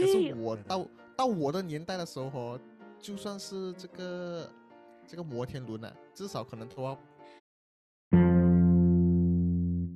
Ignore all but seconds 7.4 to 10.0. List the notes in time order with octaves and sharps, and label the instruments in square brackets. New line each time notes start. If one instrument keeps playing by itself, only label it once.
[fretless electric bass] F2 F3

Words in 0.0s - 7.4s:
可是我到到我的年代的时候哦，就算是这个这个摩天轮啊，至少可能都要。